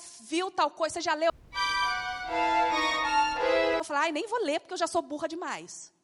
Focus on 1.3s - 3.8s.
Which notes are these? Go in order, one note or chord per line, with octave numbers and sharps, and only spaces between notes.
B5 D6 G6
F#5
E4 B4 F5 A5
D#4 C#6 D#6 A#6
A5 F6
E4 G#4 B4 C5 E5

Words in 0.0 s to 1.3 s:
viu tal coisa? Você já leu?